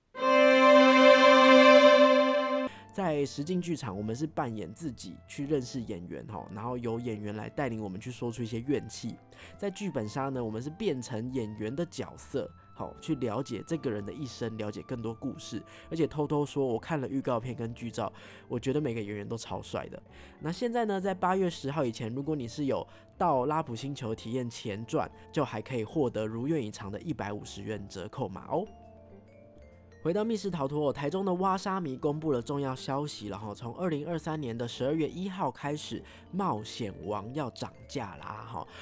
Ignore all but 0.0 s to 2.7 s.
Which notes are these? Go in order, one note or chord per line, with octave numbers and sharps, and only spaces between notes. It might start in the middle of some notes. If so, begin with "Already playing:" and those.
C4 C5 D5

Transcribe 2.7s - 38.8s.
在实境剧场，我们是扮演自己去认识演员哈，然后由演员来带领我们去说出一些怨气。在剧本杀呢，我们是变成演员的角色。好，去了解这个人的一生，了解更多故事，而且偷偷说，我看了预告片跟剧照，我觉得每个演员都超帅的。那现在呢，在八月十号以前，如果你是有到拉普星球体验前传，就还可以获得如愿以偿的一百五十元折扣码哦。回到密室逃脱，台中的挖沙迷公布了重要消息了哈，从二零二三年的十二月一号开始，冒险王要涨价啦哈。